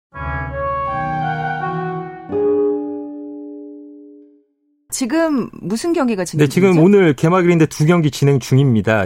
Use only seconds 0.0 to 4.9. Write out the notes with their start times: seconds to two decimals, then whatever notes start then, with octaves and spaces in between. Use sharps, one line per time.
0.15 F1 D2 E3 C#4
0.52 C#5
0.87 B1 D#3 G5
1.22 A#4 F5 F#5
1.61 E3 F#4
2.29 D4 G#4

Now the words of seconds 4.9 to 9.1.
지금 무슨 경기가 진행 중이죠? 네, 지금 오늘 개막일인데 두 경기 진행 중입니다.